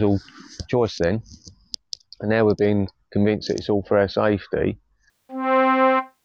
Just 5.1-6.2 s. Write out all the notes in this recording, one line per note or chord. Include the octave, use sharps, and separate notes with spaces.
C4